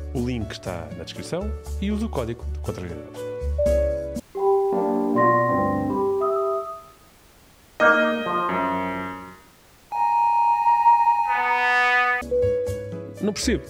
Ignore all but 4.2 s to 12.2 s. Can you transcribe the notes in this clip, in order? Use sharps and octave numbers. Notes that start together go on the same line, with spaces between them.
G4 G5 B5
F#3 A#3 D4
B2 F4 F#4 D5 C6 A#6
D2 G2 C4
G4 B5
E5 D#6 E6
A#3 D#4 D#5
F3
F#2
G#5 A#5
B3